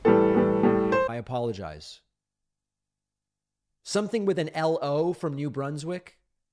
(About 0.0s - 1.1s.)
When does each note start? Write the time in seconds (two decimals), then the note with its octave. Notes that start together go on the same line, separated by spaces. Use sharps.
0.05 A2 E3 G3 A4
0.35 A2 E3 G3
0.63 A2 G3
0.92 C5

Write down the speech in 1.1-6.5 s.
I apologize. Something with an L O from New Brunswick.